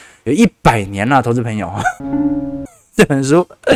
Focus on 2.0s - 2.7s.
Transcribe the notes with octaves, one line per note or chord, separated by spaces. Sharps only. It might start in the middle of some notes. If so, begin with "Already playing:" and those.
Already playing: C#3
D4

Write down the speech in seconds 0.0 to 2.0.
有一百年了，投资朋友，